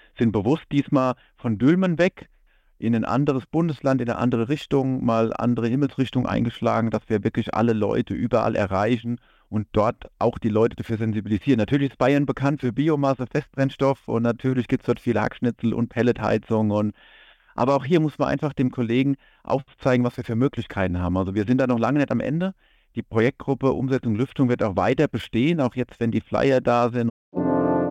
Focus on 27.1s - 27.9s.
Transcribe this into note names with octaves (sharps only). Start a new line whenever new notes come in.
F2 C3 D#3 F3 D4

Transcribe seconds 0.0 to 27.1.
sind bewusst diesmal von Dülmen weg in ein anderes Bundesland, in eine andere Richtung, mal andere Himmelsrichtung eingeschlagen, dass wir wirklich alle Leute überall erreichen und dort auch die Leute dafür sensibilisieren. Natürlich ist Bayern bekannt für Biomasse, Festbrennstoff und natürlich gibt es dort viel Hackschnitzel und Pelletheizung und aber auch hier muss man einfach dem Kollegen aufzeigen, was wir für Möglichkeiten haben. Also wir sind da noch lange nicht am Ende. Die Projektgruppe Umsetzung Lüftung wird auch weiter bestehen, auch jetzt, wenn die Flyer da sind